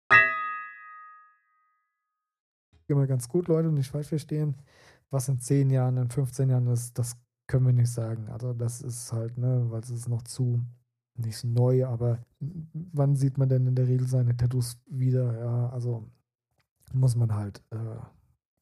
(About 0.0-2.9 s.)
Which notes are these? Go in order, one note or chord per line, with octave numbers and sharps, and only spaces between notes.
D#6 G#6 A#6 B6 E7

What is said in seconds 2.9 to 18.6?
immer ganz gut, Leute, nicht falsch verstehen. Was in 10 Jahren, in 15 Jahren ist, das können wir nicht sagen. Also das ist halt, ne, weil es ist noch zu nicht neu, aber wann sieht man denn in der Regel seine Tattoos wieder? Ja, also muss man halt äh,